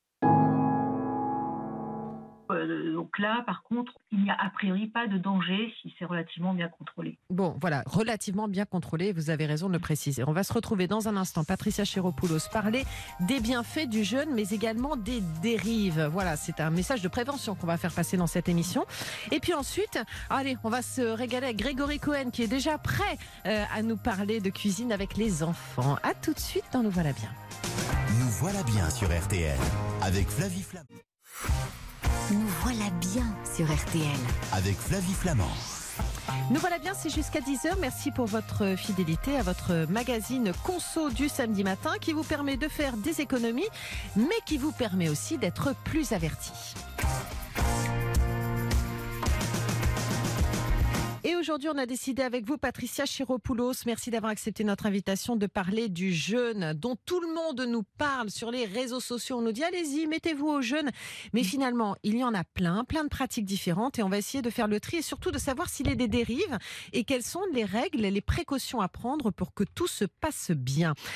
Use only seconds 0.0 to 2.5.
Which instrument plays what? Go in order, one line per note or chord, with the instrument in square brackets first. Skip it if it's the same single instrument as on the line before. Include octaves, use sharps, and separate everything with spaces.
[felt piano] G#1 A2 C3 G#5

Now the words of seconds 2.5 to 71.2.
Euh, donc là, par contre, il n'y a a priori pas de danger si c'est relativement bien contrôlé. Bon, voilà, relativement bien contrôlé, vous avez raison de le préciser. On va se retrouver dans un instant, Patricia Chéropoulos, parler des bienfaits du jeûne, mais également des dérives. Voilà, c'est un message de prévention qu'on va faire passer dans cette émission. Et puis ensuite, allez, on va se régaler avec Grégory Cohen qui est déjà prêt euh, à nous parler de cuisine avec les enfants. À tout de suite dans Nous voilà bien. Nous voilà bien sur RTL avec Flavie Flamand. Nous voilà bien sur RTL avec Flavie Flamand. Nous voilà bien, c'est jusqu'à 10h. Merci pour votre fidélité à votre magazine Conso du samedi matin qui vous permet de faire des économies, mais qui vous permet aussi d'être plus averti. Et aujourd'hui, on a décidé avec vous, Patricia Chiropoulos, merci d'avoir accepté notre invitation de parler du jeûne dont tout le monde nous parle sur les réseaux sociaux. On nous dit allez-y, mettez-vous au jeûne. Mais finalement, il y en a plein, plein de pratiques différentes et on va essayer de faire le tri et surtout de savoir s'il y a des dérives et quelles sont les règles, les précautions à prendre pour que tout se passe bien.